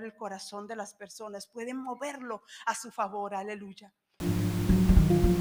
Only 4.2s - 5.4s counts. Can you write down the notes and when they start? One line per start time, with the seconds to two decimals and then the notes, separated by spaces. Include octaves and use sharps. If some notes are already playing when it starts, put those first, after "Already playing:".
Already playing: F3 F#3 D4 F4
4.28 G#2
4.69 F3 F#3
4.89 F3
4.96 D#3
5.10 F4
5.24 F3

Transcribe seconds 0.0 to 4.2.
el corazón de las personas, puede moverlo a su favor, aleluya.